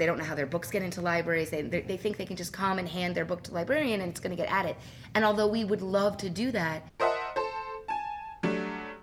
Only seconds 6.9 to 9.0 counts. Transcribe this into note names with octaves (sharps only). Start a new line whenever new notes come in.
A#4 C5 D#5 E5 F#5 A5
A4 C5
G#5 A5
F#3 G3 A3 D4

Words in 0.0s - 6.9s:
They don't know how their books get into libraries. They, they, they think they can just come and hand their book to librarian and it's going to get added. And although we would love to do that,